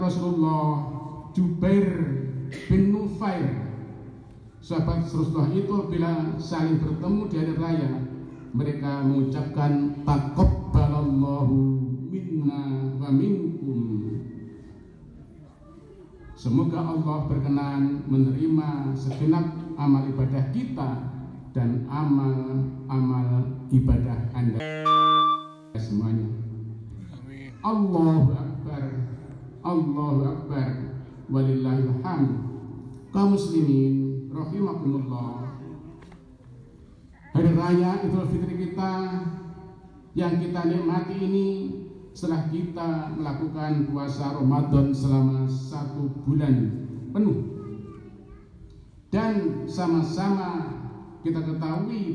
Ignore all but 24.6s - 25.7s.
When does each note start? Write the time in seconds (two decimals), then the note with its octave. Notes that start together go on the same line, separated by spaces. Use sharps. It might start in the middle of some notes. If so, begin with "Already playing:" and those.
Already playing: D#3
24.86 D6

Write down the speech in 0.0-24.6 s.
Rasulullah Jubair bin Nufair sahabat Rasulullah itu bila saling bertemu di hari raya mereka mengucapkan taqabbalallahu minna wa minkum Semoga Allah berkenan menerima segenap amal ibadah kita dan amal-amal ibadah Anda